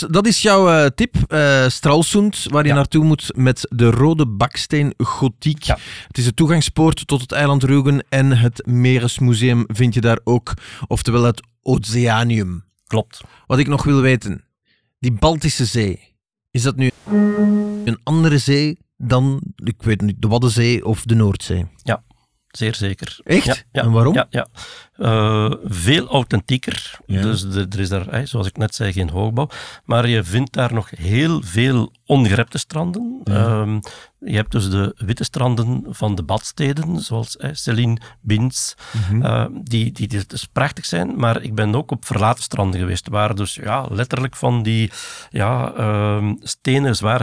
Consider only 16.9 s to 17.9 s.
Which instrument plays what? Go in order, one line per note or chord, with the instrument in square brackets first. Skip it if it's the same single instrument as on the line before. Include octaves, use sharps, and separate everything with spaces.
[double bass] G#3